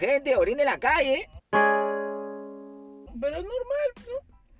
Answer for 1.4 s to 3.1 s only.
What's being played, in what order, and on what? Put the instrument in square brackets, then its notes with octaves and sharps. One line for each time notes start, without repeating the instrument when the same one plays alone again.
[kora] G#3 C#4 G#4 D5